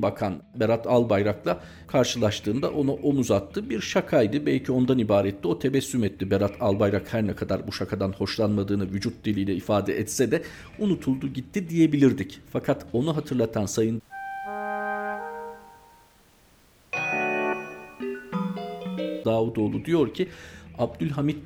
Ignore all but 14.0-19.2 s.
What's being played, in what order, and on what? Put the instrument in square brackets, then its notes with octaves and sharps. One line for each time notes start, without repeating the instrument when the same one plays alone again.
[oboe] G5
[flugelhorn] G#3
A#4
[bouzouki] D#3 F#3 B3 [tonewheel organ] C#6 [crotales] D#7
[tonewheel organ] A3 D4 F#4
[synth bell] B3 G4
F#6
F3 G3 B4 B5 D#6
G#4 F5
F#3 B4
D#4 A#4 C5 D5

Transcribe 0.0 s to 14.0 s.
Bakan Berat Albayrak'la karşılaştığında ona omuz attı. Bir şakaydı belki ondan ibaretti. O tebessüm etti. Berat Albayrak her ne kadar bu şakadan hoşlanmadığını vücut diliyle ifade etse de unutuldu gitti diyebilirdik. Fakat onu hatırlatan Sayın